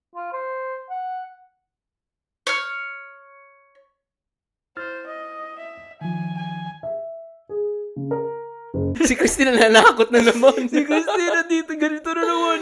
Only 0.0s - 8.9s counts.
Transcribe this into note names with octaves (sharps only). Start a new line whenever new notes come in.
F4
C5
F#5
C#5 F6
E4 C5 F6 A6
D#5
E5
D#3 F3 G#5
G#5
E5
G#4
C#3
A#4
F#1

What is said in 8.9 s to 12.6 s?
si Christine na nanakot na naman. si Christine, nandito, ganito na naman.